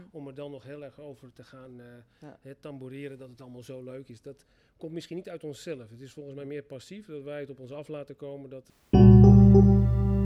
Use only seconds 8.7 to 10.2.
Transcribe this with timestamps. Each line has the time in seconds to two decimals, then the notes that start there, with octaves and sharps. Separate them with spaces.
8.93 C2 A#2 G3 F#4
9.24 G4
9.54 G4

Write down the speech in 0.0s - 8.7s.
Om er dan nog heel erg over te gaan eh Ja. het tamboureren dat het allemaal zo leuk is, dat komt misschien niet uit onszelf. Het is volgens mij meer passief, dat wij het op ons af laten komen, dat,